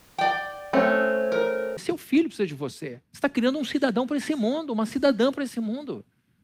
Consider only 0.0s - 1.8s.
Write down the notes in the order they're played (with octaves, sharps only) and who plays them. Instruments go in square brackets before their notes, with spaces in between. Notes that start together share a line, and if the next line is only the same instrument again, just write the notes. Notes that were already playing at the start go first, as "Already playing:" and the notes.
[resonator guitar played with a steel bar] D5 G5
[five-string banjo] A3 C4 C#4
[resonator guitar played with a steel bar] A#4